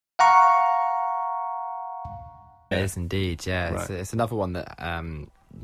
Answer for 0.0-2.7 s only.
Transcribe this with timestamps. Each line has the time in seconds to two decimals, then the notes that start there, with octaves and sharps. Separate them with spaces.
0.19 F5 F#5 A#5 C#6